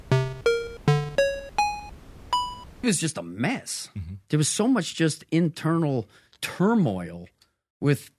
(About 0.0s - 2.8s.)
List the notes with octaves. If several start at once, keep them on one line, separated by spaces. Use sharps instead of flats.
C3
A#4
D3
C#5
G#5
B5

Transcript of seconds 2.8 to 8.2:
was just a mess. Mm-hmm. There was so much just internal turmoil with